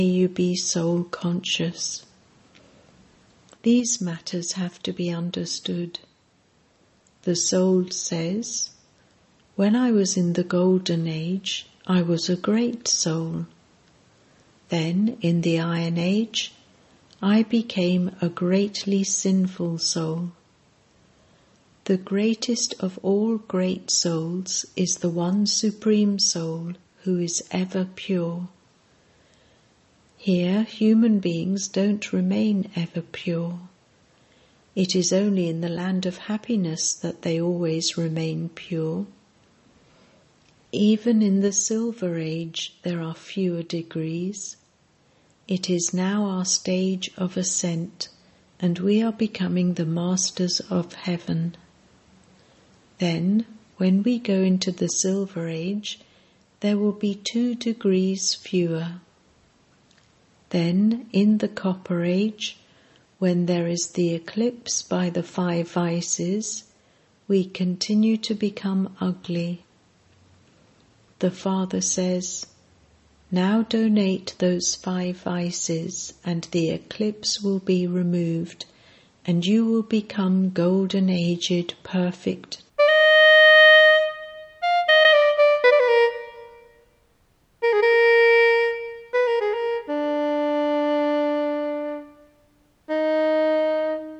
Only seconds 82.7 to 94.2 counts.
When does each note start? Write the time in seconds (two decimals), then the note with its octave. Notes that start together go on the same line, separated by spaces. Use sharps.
82.79 D5
82.88 D#5
84.62 F5
84.88 D#5
85.04 D#5
85.13 D5
85.38 D5
85.63 B4
85.71 D5
85.80 B4
85.88 A#4
87.63 A#4
87.73 G#4
87.82 A#4
89.14 B4
89.27 A#4
89.41 G#4
89.53 A#4
89.88 D4
92.89 D#4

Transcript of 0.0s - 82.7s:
you be soul conscious. These matters have to be understood. The soul says, When I was in the golden age, I was a great soul. Then, in the Iron Age, I became a greatly sinful soul. The greatest of all great souls is the one supreme soul who is ever pure. Here, human beings don't remain ever pure. It is only in the land of happiness that they always remain pure. Even in the Silver Age, there are fewer degrees. It is now our stage of ascent, and we are becoming the masters of heaven. Then, when we go into the Silver Age, there will be two degrees fewer. Then, in the Copper Age, when there is the eclipse by the five vices, we continue to become ugly. The Father says, now donate those five vices, and the eclipse will be removed, and you will become golden aged, perfect